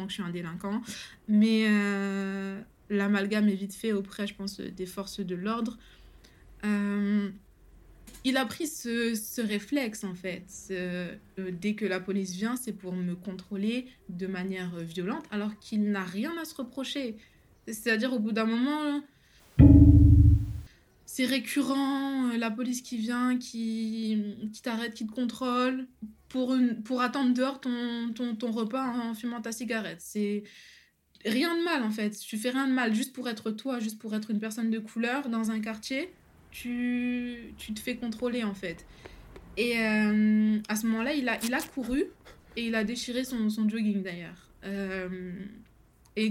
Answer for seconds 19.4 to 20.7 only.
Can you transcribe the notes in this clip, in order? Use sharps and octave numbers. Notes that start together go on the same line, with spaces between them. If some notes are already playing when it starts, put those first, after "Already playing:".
D#1 G#1 C#4 D4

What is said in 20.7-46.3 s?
c'est récurrent, euh, la police qui vient, qui, qui t'arrête, qui te contrôle, pour, pour attendre dehors ton, ton, ton repas en, fumant ta cigarette. C'est rien de mal en fait. Tu fais rien de mal juste pour être toi, juste pour être une personne de couleur dans un quartier. Tu, tu te fais contrôler en fait. Et euh, à ce moment-là, il a, il a couru et il a déchiré son, son jogging d'ailleurs. Euh, et